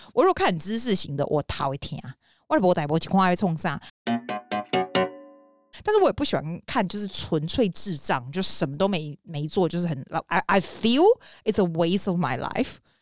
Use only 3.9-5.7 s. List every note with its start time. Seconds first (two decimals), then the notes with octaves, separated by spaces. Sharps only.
4.07 A#2
4.29 G#2
4.51 G#2
4.73 F#2
4.95 F#2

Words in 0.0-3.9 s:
我如果看知识型的，我头会痛，我也不带波情况会冲上。